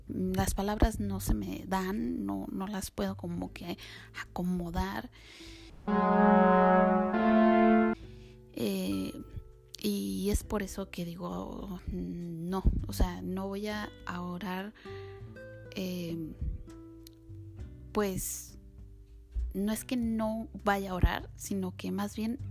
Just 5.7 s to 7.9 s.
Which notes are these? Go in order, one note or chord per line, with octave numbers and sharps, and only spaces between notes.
F#3 G#3
A3 F4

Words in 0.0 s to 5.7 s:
las palabras no se me dan, no, no las puedo como que acomodar.